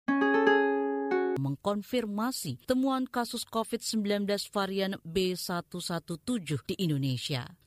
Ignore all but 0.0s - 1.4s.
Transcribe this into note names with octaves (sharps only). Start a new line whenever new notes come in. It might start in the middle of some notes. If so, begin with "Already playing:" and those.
C#4
G#4
A4
G#4
F#4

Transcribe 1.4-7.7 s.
mengkonfirmasi temuan kasus COVID-19 varian B117 di Indonesia.